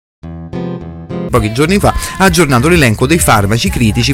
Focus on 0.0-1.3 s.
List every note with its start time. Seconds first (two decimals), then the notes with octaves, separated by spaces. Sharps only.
0.23 E2
0.53 C3 F3 G#3 B3
0.81 E2
1.10 C3 F3 G#3 B3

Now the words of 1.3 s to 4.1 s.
pochi giorni fa ha aggiornato l'elenco dei farmaci critici